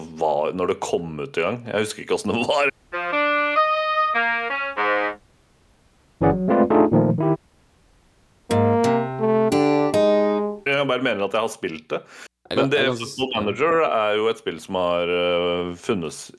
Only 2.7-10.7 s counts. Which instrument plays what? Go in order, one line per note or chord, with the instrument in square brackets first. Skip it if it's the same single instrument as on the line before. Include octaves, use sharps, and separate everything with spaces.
[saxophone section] F3
D4
D#5
A#3
C#4
G#2
[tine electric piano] G1 E3 C#4 G#4 D5 F#5
F#3
G#3 A3 C4 F4 B4 D5
A3 D4 D#4 F4 G#4 A4
A#2 D#3 F3 A3
D#3 E4 G4
[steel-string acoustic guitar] G#2 [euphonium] A#3
[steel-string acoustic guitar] C3
[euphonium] A3
[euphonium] D3 [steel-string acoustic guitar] D4 G4
[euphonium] G#3 [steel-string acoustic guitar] D#4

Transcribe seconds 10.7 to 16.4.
Jeg bare mener at jeg har spilt det. Men det, Football Manager er jo et spill som har uh, funnes,